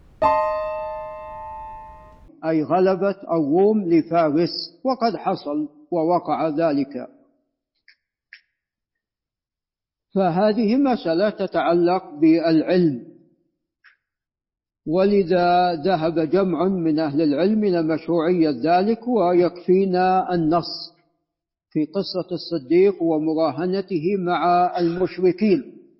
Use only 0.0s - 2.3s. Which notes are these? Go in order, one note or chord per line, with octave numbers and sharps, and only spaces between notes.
D#5 A5 C6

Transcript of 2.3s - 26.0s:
أي غلبت الروم لفارس وقد حصل ووقع ذلك. فهذه مسألة تتعلق بالعلم. ولذا ذهب جمع من أهل العلم إلى مشروعية ذلك ويكفينا النص في قصة الصديق ومراهنته مع المشركين